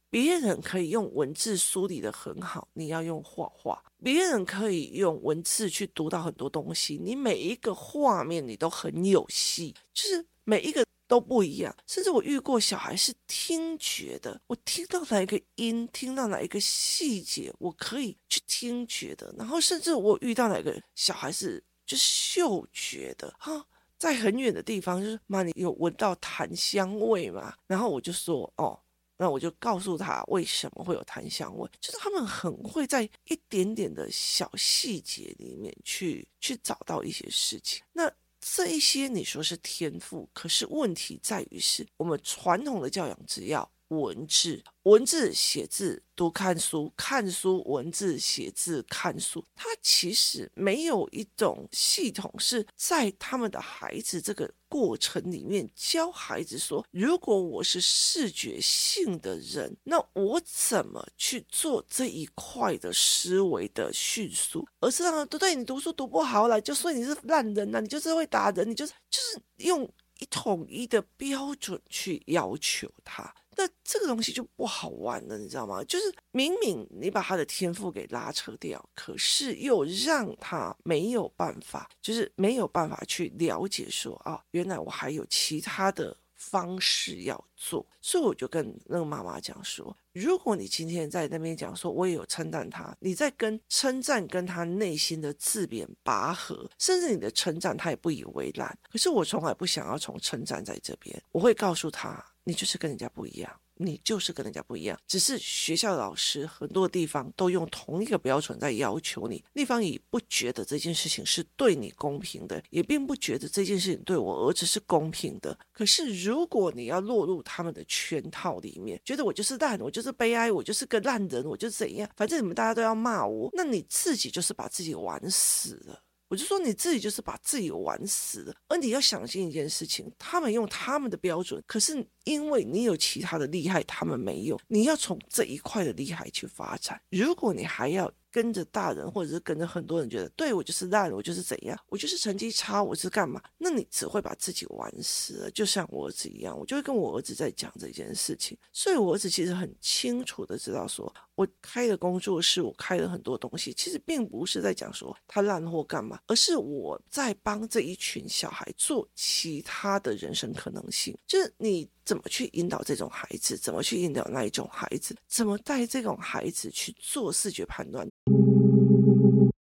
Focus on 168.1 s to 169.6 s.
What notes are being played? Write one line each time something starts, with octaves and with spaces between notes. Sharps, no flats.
C3 G3 G#3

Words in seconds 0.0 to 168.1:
别人可以用文字梳理得很好，你要用画画；别人可以用文字去读到很多东西，你每一个画面你都很有戏，就是每一个。都不一样，甚至我遇过小孩是听觉的，我听到哪一个音，听到哪一个细节，我可以去听觉的。然后甚至我遇到哪个小孩是就嗅觉的，哈，在很远的地方，就是妈，你有闻到檀香味吗？然后我就说，哦，那我就告诉他为什么会有檀香味，就是他们很会在一点点的小细节里面去去找到一些事情。那。这一些你说是天赋，可是问题在于是我们传统的教养只要文字、文字写字。读看书，看书，文字写字，看书，它其实没有一种系统是在他们的孩子这个过程里面教孩子说，如果我是视觉性的人，那我怎么去做这一块的思维的迅速，而是让他都对，你读书读不好了，就说你是烂人呐、啊，你就是会打人，你就是就是用一统一的标准去要求他。那这个东西就不好玩了，你知道吗？就是明明你把他的天赋给拉扯掉，可是又让他没有办法，就是没有办法去了解说啊，原来我还有其他的方式要做。所以我就跟那个妈妈讲说，如果你今天在那边讲说，我也有称赞他，你在跟称赞跟他内心的自贬拔河，甚至你的称赞他也不以为然。可是我从来不想要从称赞在这边，我会告诉他。你就是跟人家不一样，你就是跟人家不一样。只是学校老师很多地方都用同一个标准在要求你，地方也不觉得这件事情是对你公平的，也并不觉得这件事情对我儿子是公平的。可是如果你要落入他们的圈套里面，觉得我就是烂，我就是悲哀，我就是个烂人，我就怎样，反正你们大家都要骂我，那你自己就是把自己玩死了。我就说你自己就是把自己玩死了，而你要相信一件事情，他们用他们的标准，可是因为你有其他的厉害，他们没有，你要从这一块的厉害去发展。如果你还要。跟着大人，或者是跟着很多人，觉得对我就是烂，我就是怎样，我就是成绩差，我是干嘛？那你只会把自己玩死了。就像我儿子一样，我就会跟我儿子在讲这件事情。所以我儿子其实很清楚的知道说，我开了工作室，我开了很多东西，其实并不是在讲说他烂或干嘛，而是我在帮这一群小孩做其他的人生可能性，就是你。怎么去引导这种孩子？怎么去引导那一种孩子？怎么带这种孩子去做视觉判断？